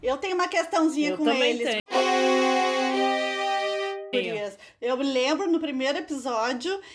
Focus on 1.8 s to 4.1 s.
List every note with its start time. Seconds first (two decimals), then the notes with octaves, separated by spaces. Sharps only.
1.92 C4 F#4 G#4
2.95 G4 D#5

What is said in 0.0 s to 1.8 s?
Eu tenho uma questãozinha eu com eles, tenho.